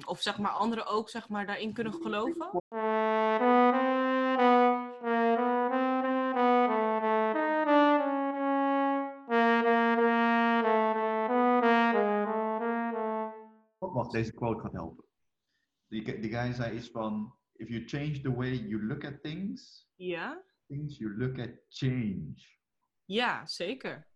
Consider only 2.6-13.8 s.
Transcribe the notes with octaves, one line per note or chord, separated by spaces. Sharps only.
A3
B3
C4
B3
A#3
B3
C4
C4
B3
A3
A3
D#4
D4
C#4
C#4
A#3
A#3
A#3
A3
A3
B3
A#3
G#3
A3
A#3
A3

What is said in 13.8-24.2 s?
Wacht, deze quote gaat helpen. Die, die guy zei iets van, if you change the way you look at things, Ja? things you look at change. Ja, zeker.